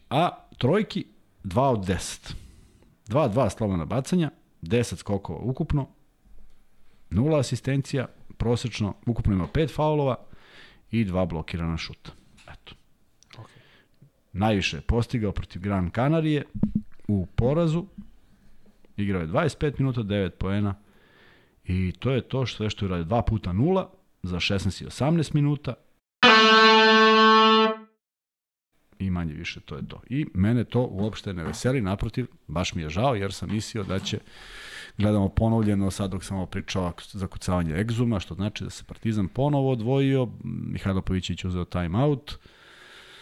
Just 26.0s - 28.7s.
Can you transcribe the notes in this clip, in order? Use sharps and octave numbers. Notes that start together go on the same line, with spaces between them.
B3
A3